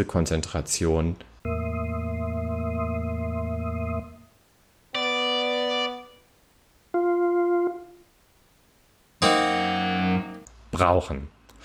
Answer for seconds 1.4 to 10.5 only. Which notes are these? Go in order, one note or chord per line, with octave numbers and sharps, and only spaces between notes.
E2 A2 A#3 E5 C6 D#6
B3 D5
F4
F#2 A#3 C4 D#4 F#5